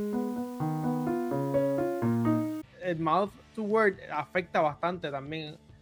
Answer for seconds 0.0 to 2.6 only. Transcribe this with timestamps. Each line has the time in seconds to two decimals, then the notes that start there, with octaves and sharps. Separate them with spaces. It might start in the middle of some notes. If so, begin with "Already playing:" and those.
Already playing: G#3
0.13 B3
0.36 B3
0.60 D#3
0.84 B3
1.07 F4
1.31 C#3
1.54 C#4
1.78 F4
2.02 A#2
2.25 D#4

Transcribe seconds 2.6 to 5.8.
el mouth to word afecta bastante también.